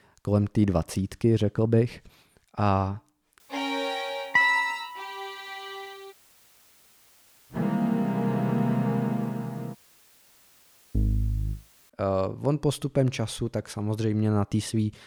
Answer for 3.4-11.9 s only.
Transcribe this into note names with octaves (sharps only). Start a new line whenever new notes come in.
C#4 A#4 G5
A#5 B5 E6
G4
C3 D#3 E3 G3 G#3 A#3
G#1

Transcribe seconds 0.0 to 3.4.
kolem té dvacítky, řekl bych. A